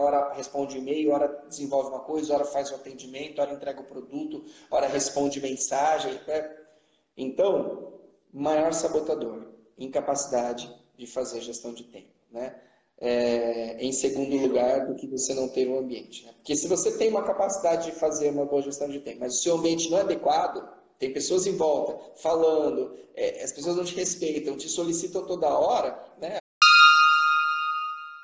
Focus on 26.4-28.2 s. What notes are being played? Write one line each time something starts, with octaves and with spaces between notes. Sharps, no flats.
D#6 F6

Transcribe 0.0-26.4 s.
Hora responde e-mail, hora desenvolve uma coisa, hora faz o atendimento, hora entrega o produto, hora responde mensagem. Né? Então, maior sabotador, incapacidade de fazer gestão de tempo, né? É, em segundo lugar do que você não ter um ambiente. Né? Porque se você tem uma capacidade de fazer uma boa gestão de tempo, mas o seu ambiente não é adequado, tem pessoas em volta falando, é, as pessoas não te respeitam, te solicitam toda hora, né?